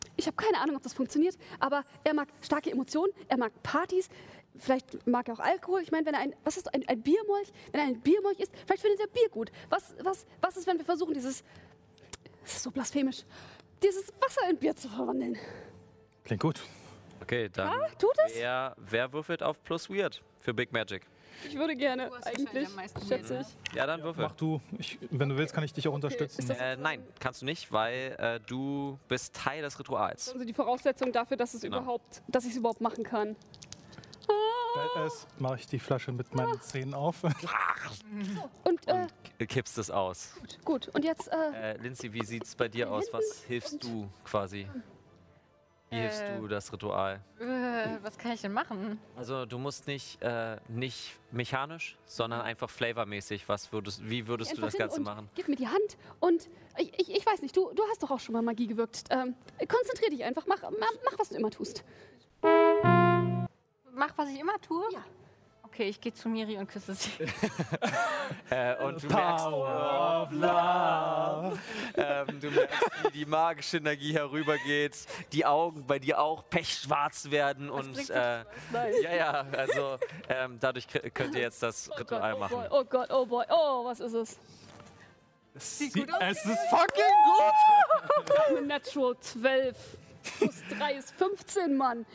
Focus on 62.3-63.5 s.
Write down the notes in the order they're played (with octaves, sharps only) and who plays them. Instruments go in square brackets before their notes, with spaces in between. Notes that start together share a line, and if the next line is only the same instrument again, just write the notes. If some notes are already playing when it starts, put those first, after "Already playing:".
[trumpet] E4 [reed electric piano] G#4
[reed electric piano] B2 F#3 [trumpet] F4